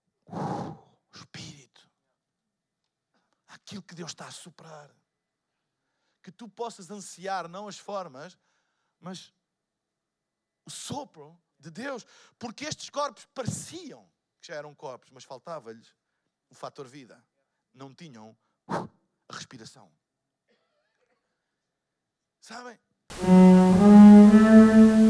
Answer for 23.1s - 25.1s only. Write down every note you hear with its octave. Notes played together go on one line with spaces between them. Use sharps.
F#3
G#3
A3